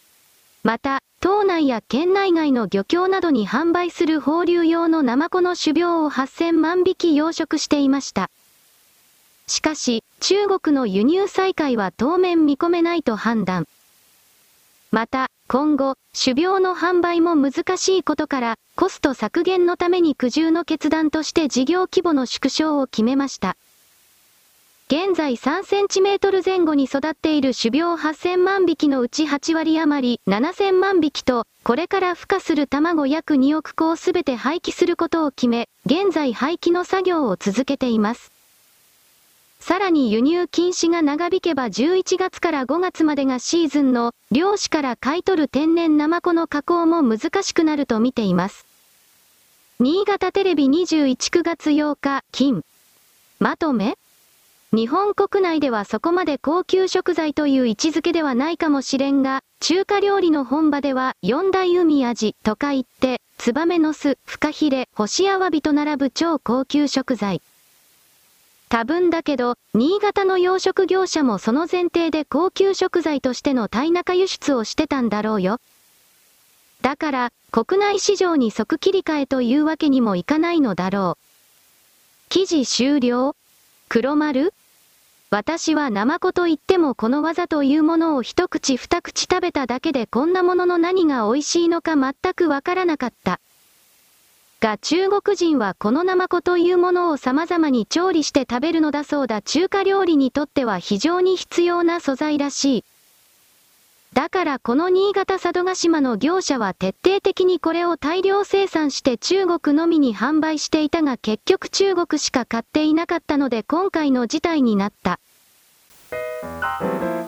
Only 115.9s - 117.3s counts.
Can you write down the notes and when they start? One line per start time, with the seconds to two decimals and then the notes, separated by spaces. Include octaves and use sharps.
116.12 B4 D#5 C7
116.43 E2
116.62 G5 A#5 C6 D#6 E6 F#6
116.80 E3 F#3 G3 A3 B3 C4
116.99 F3 A#3 E4 C5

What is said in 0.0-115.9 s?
また、島内や県内外の漁協などに販売する放流用のナマコの種苗を8000万匹養殖していました。しかし、中国の輸入再開は当面見込めないと判断。また、今後、種苗の販売も難しいことから、コスト削減のために苦渋の決断として事業規模の縮小を決めました。現在3センチメートル前後に育っている種苗8000万匹のうち8割余り7000万匹と、これから孵化する卵約2億個をすべて廃棄することを決め、現在廃棄の作業を続けています。さらに輸入禁止が長引けば11月から5月までがシーズンの漁師から買い取る天然ナマコの加工も難しくなると見ています。新潟テレビ21 9月8日、金。まとめ日本国内ではそこまで高級食材という位置づけではないかもしれんが、中華料理の本場では四大海味とか言って、ツバメの巣、フカヒレ、干しアワビと並ぶ超高級食材。多分だけど、新潟の養殖業者もその前提で高級食材としての耐中輸出をしてたんだろうよ。だから、国内市場に即切り替えというわけにもいかないのだろう。記事終了？黒丸？私はナマコと言ってもこの技というものを一口二口食べただけでこんなものの何が美味しいのか全くわからなかった。が中国人はこのナマコというものを様々に調理して食べるのだそうだ中華料理にとっては非常に必要な素材らしい。だからこの新潟佐渡島の業者は徹底的にこれを大量生産して中国のみに販売していたが結局中国しか買っていなかったので今回の事態になった。